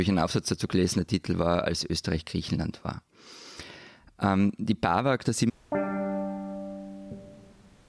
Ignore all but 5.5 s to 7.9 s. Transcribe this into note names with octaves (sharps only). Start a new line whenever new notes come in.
G3 D4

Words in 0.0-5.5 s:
ich einen Aufsatz dazu gelesen, der Titel war, als Österreich Griechenland war. Ähm, die BAWAG, da sind